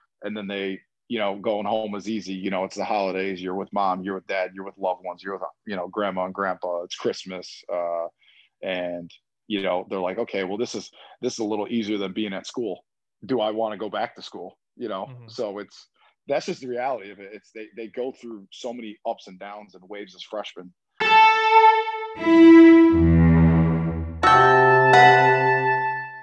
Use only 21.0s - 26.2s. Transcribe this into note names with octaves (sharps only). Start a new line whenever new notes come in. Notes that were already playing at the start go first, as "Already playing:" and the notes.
A4
E4
E2
C3 F#4 G5 A5 E6
B4 F#5 B6